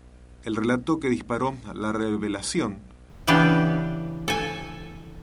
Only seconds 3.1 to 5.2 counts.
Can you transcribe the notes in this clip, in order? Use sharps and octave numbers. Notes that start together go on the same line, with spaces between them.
C#3 E3 B3 D4 G4
A4 G#5